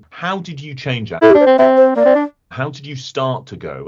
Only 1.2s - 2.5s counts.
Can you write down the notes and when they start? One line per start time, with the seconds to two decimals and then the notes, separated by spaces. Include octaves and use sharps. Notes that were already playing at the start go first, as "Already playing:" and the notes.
1.22 E4 A4
1.30 G4
1.35 D4
1.40 C5
1.46 C4
1.58 C4 E5
1.77 C5
1.96 A#3 D5
2.05 C4
2.15 D4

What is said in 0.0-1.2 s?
How did you change that?